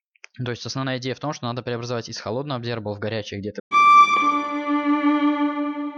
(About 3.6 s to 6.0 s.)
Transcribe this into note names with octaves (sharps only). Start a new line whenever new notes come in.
D6
D4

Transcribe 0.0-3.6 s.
То есть основная идея в том, что надо преобразовать из холодного observable в горячий, где-то